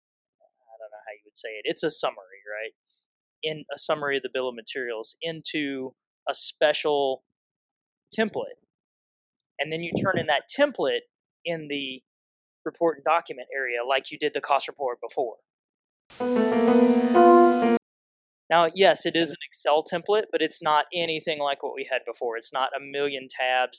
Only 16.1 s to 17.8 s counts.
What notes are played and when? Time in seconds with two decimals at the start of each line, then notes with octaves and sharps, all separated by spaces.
16.20 B3
16.36 A3
16.52 A#3
16.67 B3
17.15 B3 F4
17.62 A#3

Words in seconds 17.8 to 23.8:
Now, yes, it is an Excel template, but it's not anything like what we had before. It's not a million tabs.